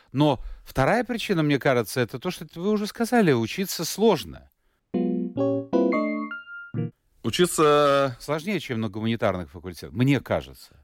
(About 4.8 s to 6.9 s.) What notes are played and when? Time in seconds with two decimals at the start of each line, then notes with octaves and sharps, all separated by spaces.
4.94 F#3 G#3 B3 F4
5.36 A#2 C#4 G4 C#5
5.73 G3 A#3 C4 E4 F4 B4
5.92 A3 D4 D#5 C#6 C7
6.31 F6
6.74 A#2 D3 E3 A#3